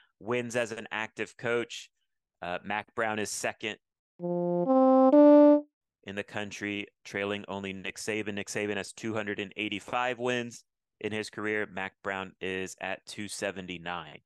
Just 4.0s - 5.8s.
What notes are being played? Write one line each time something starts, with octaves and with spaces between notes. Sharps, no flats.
F3
C4
D4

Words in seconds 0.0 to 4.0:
wins as an active coach, uh, Mack Brown is second